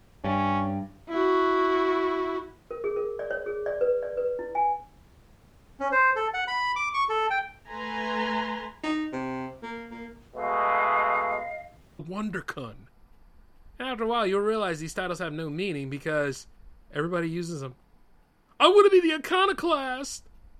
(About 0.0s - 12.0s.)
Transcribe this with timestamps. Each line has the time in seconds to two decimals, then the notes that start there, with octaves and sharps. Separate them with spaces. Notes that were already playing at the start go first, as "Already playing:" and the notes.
0.24 G2 C#4
1.09 E4 F#4
2.71 A#4
2.84 G#4
2.96 A#4
3.19 D5
3.31 C#5
3.46 G#4
3.66 D5
3.81 B4
4.03 D5
4.17 B4
4.39 E4
4.55 G#5
5.80 C#4
5.92 C5
6.16 A4
6.34 F#5
6.48 B5
6.76 D6
6.94 C#6
7.09 A4
7.30 G5
7.68 A3 B4 G#5 A#5 C6
8.84 D#4
9.12 C3
9.62 A#3
9.91 A#3
10.36 B2 G#3 A3 D#5 F5